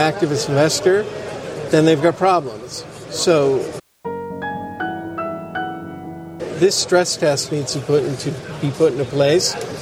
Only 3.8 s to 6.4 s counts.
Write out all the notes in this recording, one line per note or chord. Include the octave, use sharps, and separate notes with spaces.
F#1 A#4 A#5
F#1
G#5 G#6
F#1
E3 F#5 F#6
E3
E5 E6
E3
E3 F#5 F#6
F#1
E3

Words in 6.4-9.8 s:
this stress test needs to put into, be put into place.